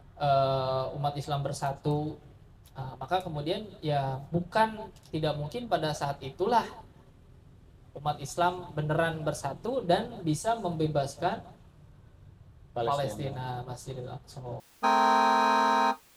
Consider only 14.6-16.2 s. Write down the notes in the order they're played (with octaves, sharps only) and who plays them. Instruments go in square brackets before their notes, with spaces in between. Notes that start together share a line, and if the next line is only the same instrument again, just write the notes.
[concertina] A3 C4 A#4 G5 G#5 D#6